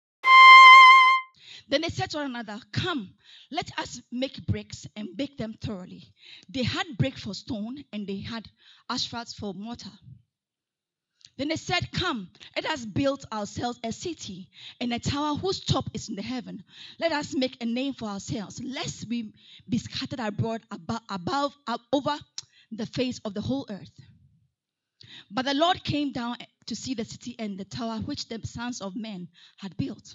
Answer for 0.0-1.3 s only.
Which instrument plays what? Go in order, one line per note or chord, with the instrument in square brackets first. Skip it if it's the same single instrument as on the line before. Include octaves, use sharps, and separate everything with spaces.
[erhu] C6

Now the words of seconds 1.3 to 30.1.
Then they said to one another, Come, let us make bricks and bake them thoroughly. They had brick for stone and they had asphalt for mortar. Then they said, Come, let us build ourselves a city and a tower whose top is in the heaven. Let us make a name for ourselves, lest we be scattered abroad above, above over the face of the whole earth. But the Lord came down to see the city and the tower which the sons of men had built.